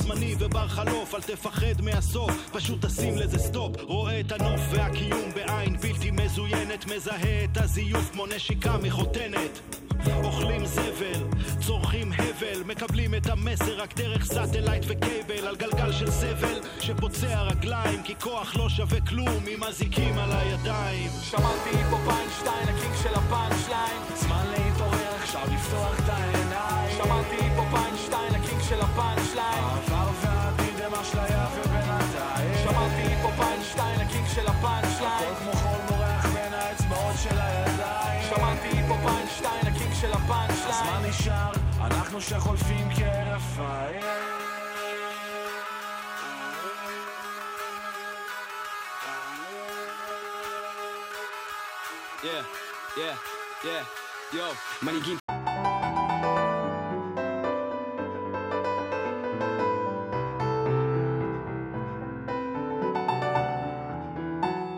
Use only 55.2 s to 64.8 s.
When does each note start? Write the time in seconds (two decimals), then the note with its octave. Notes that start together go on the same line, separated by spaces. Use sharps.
55.28 C2 F#5 A5
55.47 F#5 A5
55.56 G3
55.64 G5 B5
55.82 E2 F#5 A5
55.96 G5 B5
56.09 E2 F#5 A5
56.23 B4 D5
56.36 A3 B4 D5
56.63 G2
56.90 F#3
57.17 C4 C5 E5
57.44 D4 B4 D5
57.71 B3 B4
57.98 G2 A4 C5
58.15 B4
58.25 G2
58.34 A4 C5
58.51 D4 B4 D5
58.64 B4
58.78 D4 B4
58.92 A4 C5
59.05 B3 A4
59.24 B4
59.32 A2
59.41 A4 C5
59.59 G2 B4
59.86 G3
60.12 C2 B4
60.39 C2 A4
60.66 C3 A4
60.94 E3
61.20 C2
61.47 C2
61.74 A2 B4
62.01 C4
62.28 C4 B4
62.55 D3 A4
62.70 A4
62.81 F#3 B4
62.95 F#5 A5
63.08 C3 F#5 A5
63.22 D5 F#5
63.35 D2 F#5 A5
63.62 D3
63.89 E2
64.16 E3
64.43 F#3 F#5 A5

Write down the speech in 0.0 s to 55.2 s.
זמני ובר חלוף אל תפחד מהסוף פשוט תשים לזה סטופ רואה את הנוף והקיום בעין בלתי מזוינת מזהה את הזיוף כמו נשיקה מחותנת אוכלים זבל, צורכים הבל, מקבלים את המסר רק דרך satellite ו cable על גלגל של סבל שפוצע רגליים כי כוח לא שווה כלום עם אזיקים על הידיים שמעתי פה פיינשטיין, ה king של ה punch line. זמן להתעורר, עכשיו לפתוח את העיניים. אנחנו שחולפים עין Yeah, yeah, yeah. מנהיגים